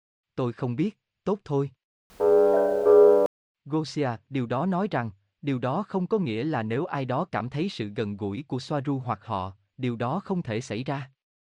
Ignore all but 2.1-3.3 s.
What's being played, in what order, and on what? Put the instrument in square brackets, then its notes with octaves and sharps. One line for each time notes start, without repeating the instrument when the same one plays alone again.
[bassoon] G2 [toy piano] G#4
[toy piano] C#5 E5
[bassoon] G2 [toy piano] G#4